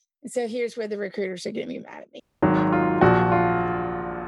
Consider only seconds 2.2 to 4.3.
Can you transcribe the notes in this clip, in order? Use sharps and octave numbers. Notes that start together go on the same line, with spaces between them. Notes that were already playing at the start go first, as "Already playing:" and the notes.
G#1 G#2 D#3 F#3
F4
A#1 A#2 F3 F#4
F4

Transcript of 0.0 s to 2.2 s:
So here's where the recruiters are going to be mad at me.